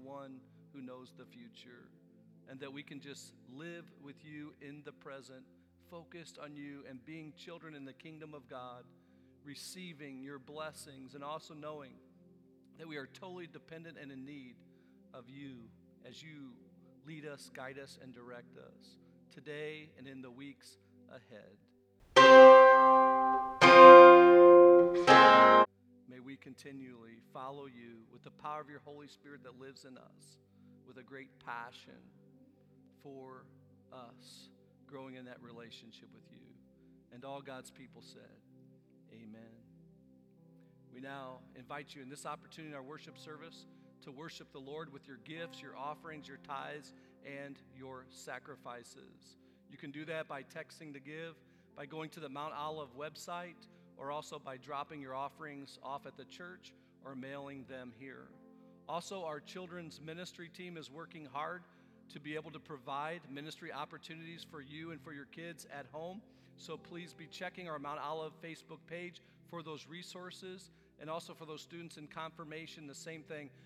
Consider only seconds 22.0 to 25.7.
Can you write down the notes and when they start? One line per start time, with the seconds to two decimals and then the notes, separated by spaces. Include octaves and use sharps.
22.16 C4 G4 C5
23.62 F3 C4 F4 C5
25.07 A#2 G#3 C4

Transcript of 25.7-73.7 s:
May we continually follow you with the power of your Holy Spirit that lives in us, with a great passion for us growing in that relationship with you. And all God's people said, Amen. We now invite you in this opportunity in our worship service to worship the Lord with your gifts, your offerings, your tithes, and your sacrifices. You can do that by texting to give, by going to the Mount Olive website, or also by dropping your offerings off at the church or mailing them here. Also, our children's ministry team is working hard to be able to provide ministry opportunities for you and for your kids at home. So please be checking our Mount Olive Facebook page for those resources and also for those students in confirmation. The same thing,